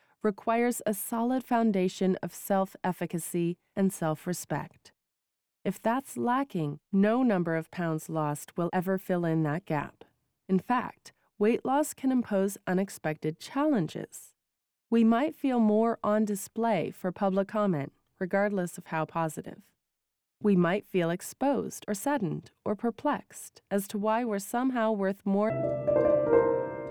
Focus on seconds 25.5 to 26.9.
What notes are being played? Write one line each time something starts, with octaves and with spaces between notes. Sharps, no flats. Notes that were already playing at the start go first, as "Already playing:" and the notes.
Already playing: C3 E5
D5
D5
C5
D5
A#4
C5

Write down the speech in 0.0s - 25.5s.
requires a solid foundation of self efficacy and self respect. If that's lacking, no number of pounds lost will ever fill in that gap. In fact, weight loss can impose unexpected challenges. We might feel more on display for public comment, regardless of how positive. We might feel exposed or saddened or perplexed as to why we're somehow worth more